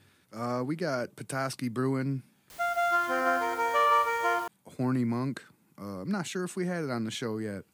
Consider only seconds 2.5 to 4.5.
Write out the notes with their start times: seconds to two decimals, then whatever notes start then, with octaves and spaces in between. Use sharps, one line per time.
2.59 F5
2.76 F5
2.92 F4
3.09 C4
3.26 F4
3.41 A#4
3.58 A#4
3.74 D5
3.90 A#4
4.06 A#4
4.23 F4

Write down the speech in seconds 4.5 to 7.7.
Horny Monk. Uh, I'm not sure if we had it on the show yet.